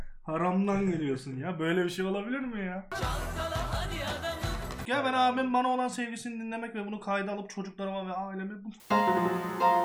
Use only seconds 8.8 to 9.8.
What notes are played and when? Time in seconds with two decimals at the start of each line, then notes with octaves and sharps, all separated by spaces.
8.90 G#3 C5 F5 A#5
9.07 F#3
9.17 F3
9.25 F#3
9.60 C5 F5 A#5